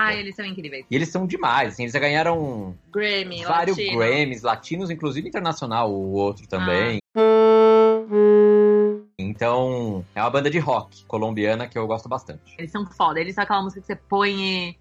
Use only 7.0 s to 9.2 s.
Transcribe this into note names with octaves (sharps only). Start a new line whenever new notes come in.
A3
G#3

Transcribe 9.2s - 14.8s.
Ah. Então, é uma banda de rock colombiana que eu gosto bastante. Eles são foda. Eles são aquela música que você põe e...